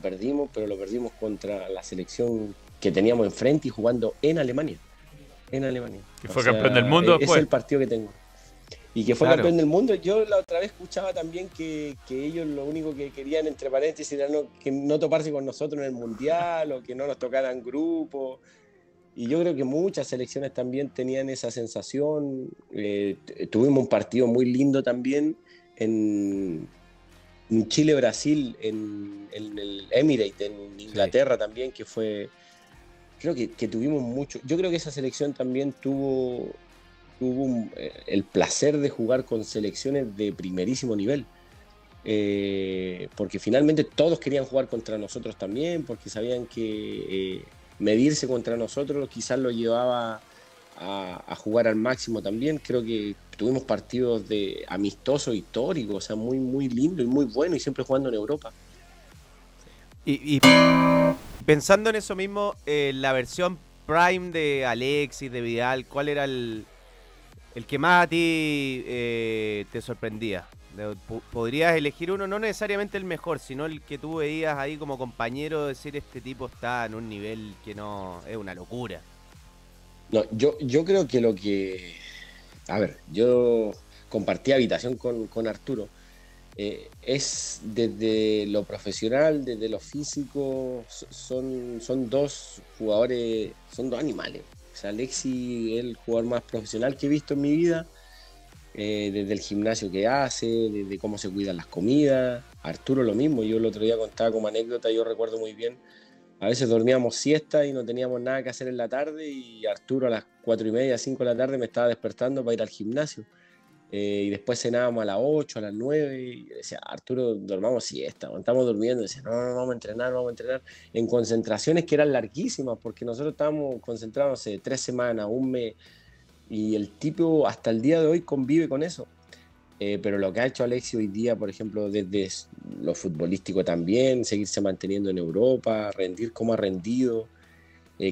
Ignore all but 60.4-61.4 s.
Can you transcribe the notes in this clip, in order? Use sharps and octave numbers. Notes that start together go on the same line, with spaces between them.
E3 C4 D#4 D5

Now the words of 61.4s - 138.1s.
pensando en eso mismo, eh, la versión Prime de Alexis, de Vidal, ¿cuál era el, el que más a ti eh, te sorprendía? ¿Podrías elegir uno, no necesariamente el mejor, sino el que tú veías ahí como compañero, decir este tipo está en un nivel que no es una locura? No, yo, yo creo que lo que. A ver, yo compartí habitación con, con Arturo. Eh, es desde lo profesional, desde lo físico, so- son, son dos jugadores, son dos animales. O sea, Alexi es el jugador más profesional que he visto en mi vida, eh, desde el gimnasio que hace, desde cómo se cuidan las comidas. Arturo lo mismo, yo el otro día contaba como anécdota, yo recuerdo muy bien a veces dormíamos siesta y no teníamos nada que hacer en la tarde y Arturo a las cuatro y media, cinco de la tarde me estaba despertando para ir al gimnasio. Eh, y después cenábamos a las 8, a las 9 y decía, Arturo, dormamos siesta, estamos durmiendo. Decía, no, no, vamos a entrenar, vamos a entrenar. En concentraciones que eran larguísimas, porque nosotros estábamos concentrados tres semanas, un mes, y el tipo hasta el día de hoy convive con eso. Eh, pero lo que ha hecho Alexio hoy día, por ejemplo, desde lo futbolístico también, seguirse manteniendo en Europa, rendir como ha rendido, eh,